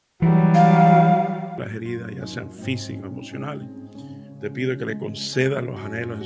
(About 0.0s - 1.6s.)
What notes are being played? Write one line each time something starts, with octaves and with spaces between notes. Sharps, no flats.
E3 F#3 G3
F5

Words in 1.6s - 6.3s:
las heridas, ya sean físicas, emocionales. Te pido que le concedas los anhelos de